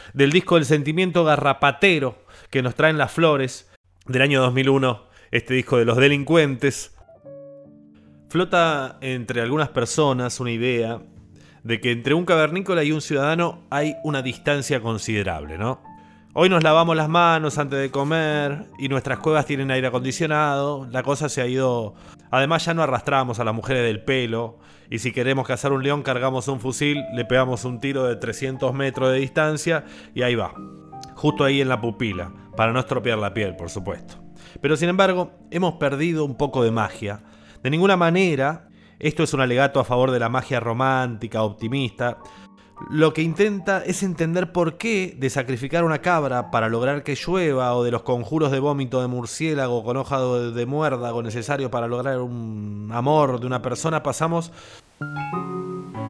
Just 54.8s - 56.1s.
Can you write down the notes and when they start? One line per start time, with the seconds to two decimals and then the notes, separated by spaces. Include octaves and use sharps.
55.01 D3 F6
55.16 G#5 C#7 E7
55.32 C#3 F3 F#3 F#4 C6 D#6
55.94 A2 C#4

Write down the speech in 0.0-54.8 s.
Del disco El Sentimiento Garrapatero que nos traen las flores del año 2001. Este disco de los delincuentes. Flota entre algunas personas una idea de que entre un cavernícola y un ciudadano hay una distancia considerable, ¿no? Hoy nos lavamos las manos antes de comer y nuestras cuevas tienen aire acondicionado, la cosa se ha ido... Además ya no arrastramos a las mujeres del pelo y si queremos cazar un león cargamos un fusil, le pegamos un tiro de 300 metros de distancia y ahí va, justo ahí en la pupila, para no estropear la piel, por supuesto. Pero sin embargo, hemos perdido un poco de magia. De ninguna manera, esto es un alegato a favor de la magia romántica, optimista. Lo que intenta es entender por qué de sacrificar una cabra para lograr que llueva o de los conjuros de vómito de murciélago con hoja de muérdago necesario para lograr un amor de una persona pasamos